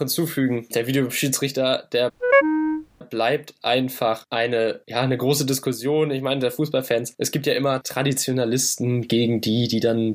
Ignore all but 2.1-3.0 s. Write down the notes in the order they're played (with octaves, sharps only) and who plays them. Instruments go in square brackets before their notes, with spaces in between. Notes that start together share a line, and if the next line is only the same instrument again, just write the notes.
[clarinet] B4
C#5
D#4